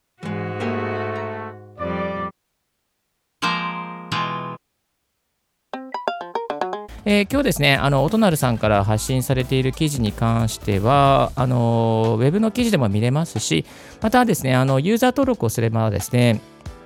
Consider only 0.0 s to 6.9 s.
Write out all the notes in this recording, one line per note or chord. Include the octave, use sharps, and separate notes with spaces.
G#2 E3 G#3 F#4
A3 A#3 G4 G#4
A#5
F2 G3 D5
F3 G#3 A#3 A#4 C5 A#5
B2 E3 G#3 F4 G5
C4
B5
F5
F3
A#4
D3
F#3
G#3